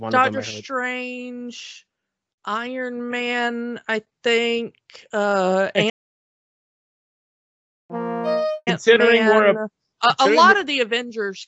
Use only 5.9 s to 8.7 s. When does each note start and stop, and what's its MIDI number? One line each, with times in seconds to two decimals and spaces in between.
7.91 8.36 53
7.91 8.36 58
8.23 8.52 75